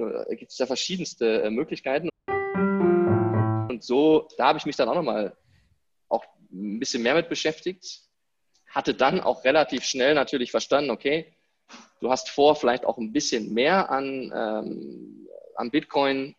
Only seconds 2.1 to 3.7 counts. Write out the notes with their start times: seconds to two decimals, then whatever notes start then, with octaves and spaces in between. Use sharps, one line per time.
2.28 G4
2.54 G3
2.80 F3
3.07 A2
3.33 A2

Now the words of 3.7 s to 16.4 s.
Und so, da habe ich mich dann auch nochmal auch ein bisschen mehr mit beschäftigt. Hatte dann auch relativ schnell natürlich verstanden, okay, du hast vor, vielleicht auch ein bisschen mehr an, ähm, an Bitcoin